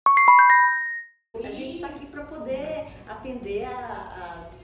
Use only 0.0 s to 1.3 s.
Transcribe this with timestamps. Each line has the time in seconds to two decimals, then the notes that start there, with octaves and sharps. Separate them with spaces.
0.06 C#6
0.17 C7
0.28 B5
0.39 G6
0.50 A#6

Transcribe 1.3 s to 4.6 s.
Isso. A gente está aqui para poder atender a,